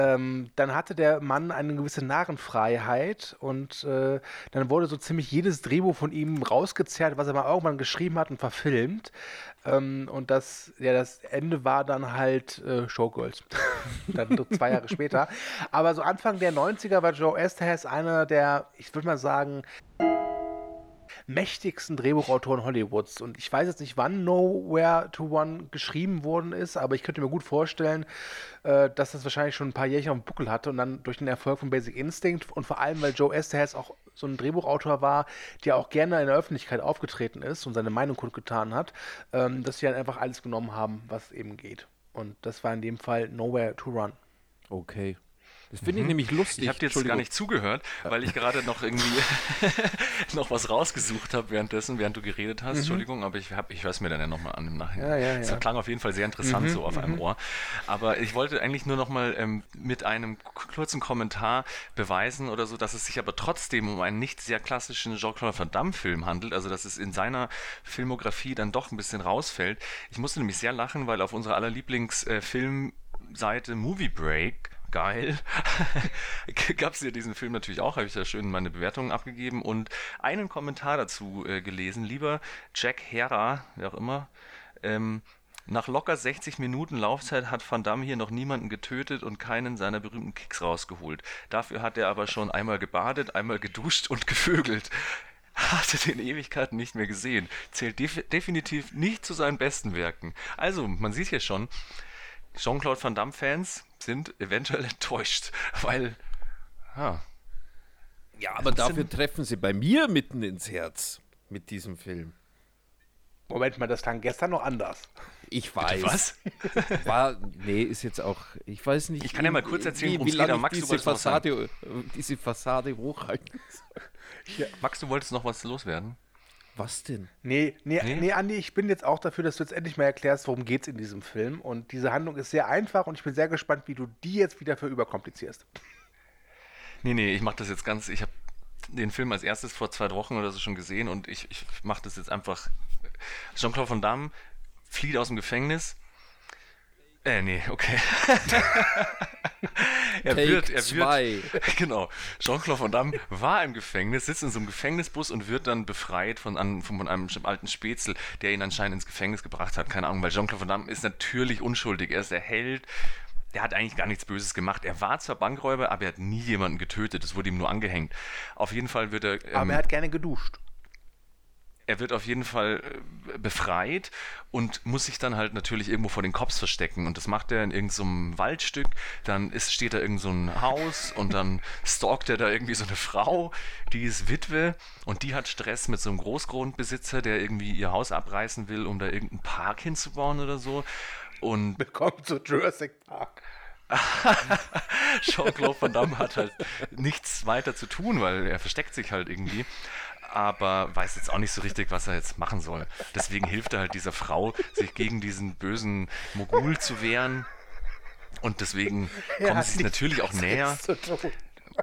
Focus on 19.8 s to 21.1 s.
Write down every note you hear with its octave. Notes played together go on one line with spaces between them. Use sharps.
E4 G#4 F5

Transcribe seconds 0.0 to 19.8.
ähm, dann hatte der Mann eine gewisse Narrenfreiheit und äh, dann wurde so ziemlich jedes Drehbuch von ihm rausgezerrt, was er mal irgendwann geschrieben hat und verfilmt. Ähm, und das, ja, das Ende war dann halt äh, Showgirls. dann zwei Jahre später. Aber so Anfang der 90er war Joe Esterhaz einer der, ich würde mal sagen,